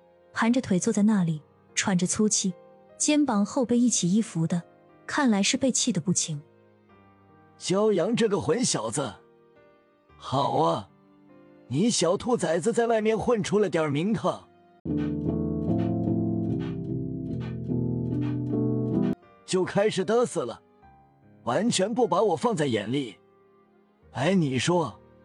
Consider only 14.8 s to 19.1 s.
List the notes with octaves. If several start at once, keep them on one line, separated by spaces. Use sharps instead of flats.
E2 D3 A3 D4
E2 D3 A3 D4
A2 F3 C4 E4
A2 F3 C4 E4
C2 C3 E3
C2 C3 E3
E2 B2 A3
E2 B2 A3
B2 A3 D4
B2 A3 D4
E3 G3 B3 E4